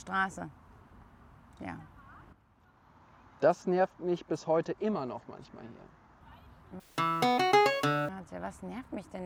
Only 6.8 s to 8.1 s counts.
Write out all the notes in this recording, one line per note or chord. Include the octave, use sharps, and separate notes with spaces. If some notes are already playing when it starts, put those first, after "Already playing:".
E3
B3
F#4
G#4
C#5
D3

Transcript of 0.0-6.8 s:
Straße. Ja. Das nervt mich bis heute immer noch manchmal hier.